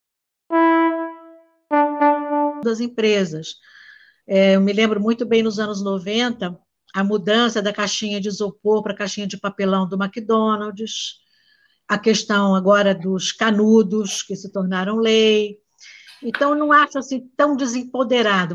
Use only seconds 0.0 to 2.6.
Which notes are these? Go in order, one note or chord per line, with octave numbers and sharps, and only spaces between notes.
E4
D4
D4
D4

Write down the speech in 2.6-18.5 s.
das empresas. É, eu me lembro muito bem nos anos 90, a mudança da caixinha de isopor para a caixinha de papelão do McDonald's, a questão agora dos canudos, que se tornaram lei. Então, não acho assim tão desempoderado.